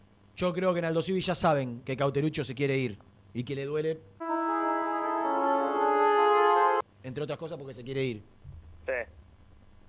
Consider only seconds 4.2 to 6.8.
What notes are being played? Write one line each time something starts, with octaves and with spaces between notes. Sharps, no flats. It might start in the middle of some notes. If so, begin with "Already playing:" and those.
Already playing: E4
D#4
G#4
D#4
G#4
E4 A4
C#4
F4
A4
D4 G#4
D4
A4
F4
A4
C5